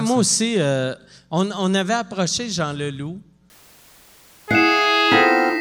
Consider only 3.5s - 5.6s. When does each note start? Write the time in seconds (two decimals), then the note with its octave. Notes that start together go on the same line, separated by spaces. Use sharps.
4.51 E4 G#4 F5 F#5 C7 E7
5.11 B3 C4 D#4 F4 A4 F6 A#6 B6